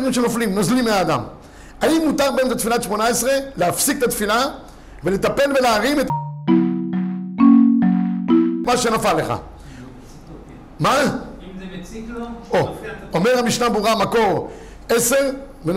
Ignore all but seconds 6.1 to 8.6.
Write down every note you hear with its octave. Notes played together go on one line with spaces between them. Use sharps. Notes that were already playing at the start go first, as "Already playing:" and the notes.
Already playing: D3 A#5
F#3 B3 E4
F#3
A#3 C#4
F#3
B3 E4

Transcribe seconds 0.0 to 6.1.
דברים שנופלים, נוזלים מהאדם. האם מותר באמצע תפילת שמונה עשרה להפסיק את התפילה ולטפל ולהרים את